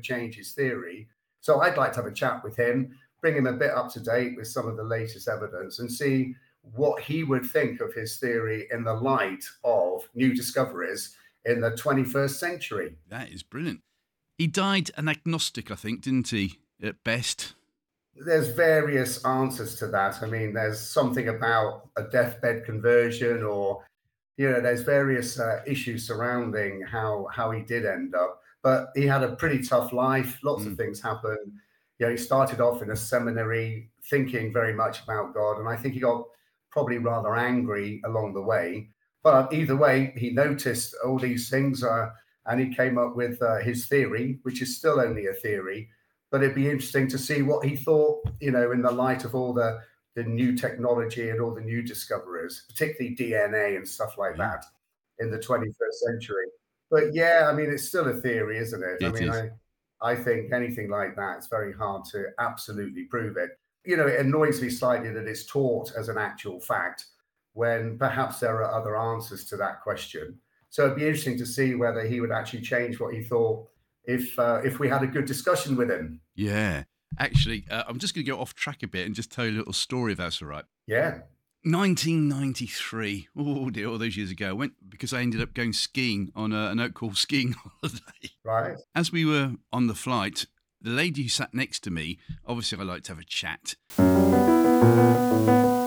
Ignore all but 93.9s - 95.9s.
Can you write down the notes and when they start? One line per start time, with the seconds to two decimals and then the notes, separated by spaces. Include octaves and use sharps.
93.98 F#2
94.15 G3
94.32 B3
94.47 E4
94.64 B3
94.81 A#2
94.98 B3
95.15 B3
95.31 A2
95.48 B3
95.64 B3